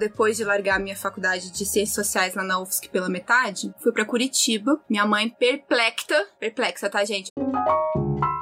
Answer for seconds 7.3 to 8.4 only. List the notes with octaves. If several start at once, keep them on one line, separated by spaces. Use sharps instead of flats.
C4 C#4
F#5 G#5 D#6
D#5 A#5 C#6
C#2 D3
B5 C6 E6